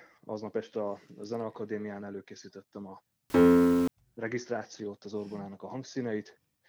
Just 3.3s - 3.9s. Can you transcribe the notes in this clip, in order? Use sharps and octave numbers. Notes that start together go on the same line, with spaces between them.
F2